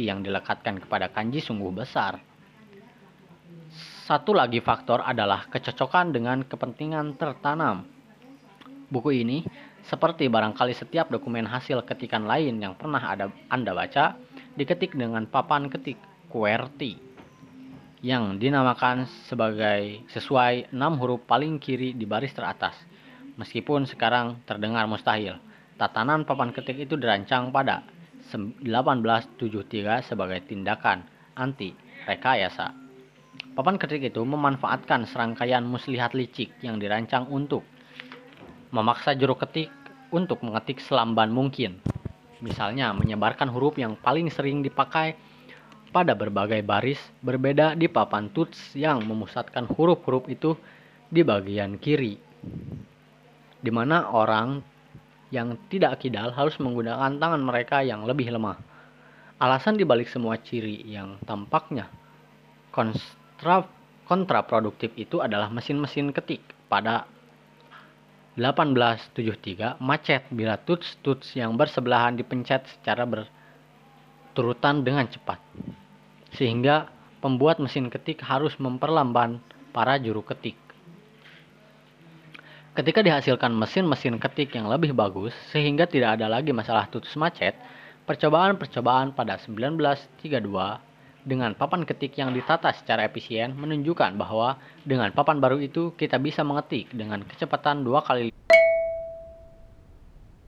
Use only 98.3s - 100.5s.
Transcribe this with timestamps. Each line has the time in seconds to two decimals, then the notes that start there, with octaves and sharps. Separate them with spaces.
98.50 E5 C#7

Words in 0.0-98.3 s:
yang dilekatkan kepada kanji sungguh besar. Satu lagi faktor adalah kecocokan dengan kepentingan tertanam. Buku ini, seperti barangkali setiap dokumen hasil ketikan lain yang pernah ada Anda baca, diketik dengan papan ketik QWERTY yang dinamakan sebagai sesuai enam huruf paling kiri di baris teratas. Meskipun sekarang terdengar mustahil, tatanan papan ketik itu dirancang pada 1873 sebagai tindakan anti rekayasa. Papan ketik itu memanfaatkan serangkaian muslihat licik yang dirancang untuk memaksa juru ketik untuk mengetik selamban mungkin. Misalnya menyebarkan huruf yang paling sering dipakai pada berbagai baris berbeda di papan tuts yang memusatkan huruf-huruf itu di bagian kiri. Di mana orang yang tidak kidal harus menggunakan tangan mereka yang lebih lemah. Alasan dibalik semua ciri yang tampaknya kontra, kontraproduktif itu adalah mesin-mesin ketik pada 1873 macet bila tuts-tuts yang bersebelahan dipencet secara berturutan dengan cepat sehingga pembuat mesin ketik harus memperlambat para juru ketik. Ketika dihasilkan mesin-mesin ketik yang lebih bagus sehingga tidak ada lagi masalah tutus macet, percobaan-percobaan pada 1932 dengan papan ketik yang ditata secara efisien menunjukkan bahwa dengan papan baru itu kita bisa mengetik dengan kecepatan dua kali